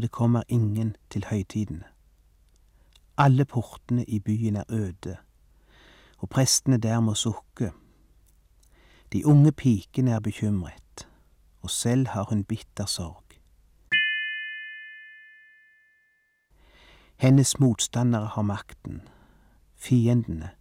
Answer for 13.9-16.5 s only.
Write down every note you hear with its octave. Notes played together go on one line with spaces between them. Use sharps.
A6 C7 D#7 F#7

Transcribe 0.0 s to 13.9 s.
det kommer ingen til høytidene. Alle portene i byen er øde, og prestene der må sukke. De unge pikene er bekymret, og selv har hun bitter sorg.